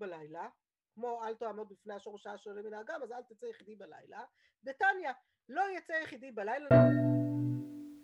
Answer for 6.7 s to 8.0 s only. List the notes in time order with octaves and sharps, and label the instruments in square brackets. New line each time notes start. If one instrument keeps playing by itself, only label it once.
[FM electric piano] B2 D4 [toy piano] B4 E5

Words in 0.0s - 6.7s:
בלילה, כמו אל תעמוד בפני השור שעה שעולה מן האגם, אז אל תצא יחידי בלילה. דתניא, לא יצא יחידי בלילה,